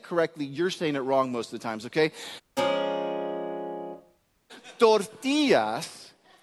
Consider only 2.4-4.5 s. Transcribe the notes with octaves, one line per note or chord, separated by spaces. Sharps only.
F3 G#3 C#4 D4 G#4 A#4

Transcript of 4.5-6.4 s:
tortillas,